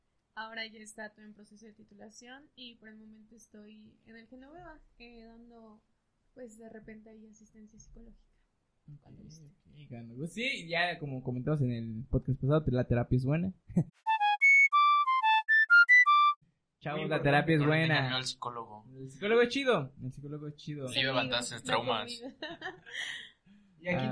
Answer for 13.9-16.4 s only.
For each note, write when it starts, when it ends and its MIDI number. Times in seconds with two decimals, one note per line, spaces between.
14.07 14.18 81
14.19 14.34 80
14.41 14.65 97
14.72 15.04 86
15.06 15.20 84
15.22 15.38 81
15.49 15.63 93
15.70 15.82 89
15.89 16.02 95
16.06 16.29 86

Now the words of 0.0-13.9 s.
Ahora ya está todo en proceso de titulación y por el momento estoy en el Genoveva, eh, dando pues de repente ahí asistencia psicológica. Cuando guste. Ok, gano. Pues sí, ya como comentamos en el podcast pasado, la terapia es buena.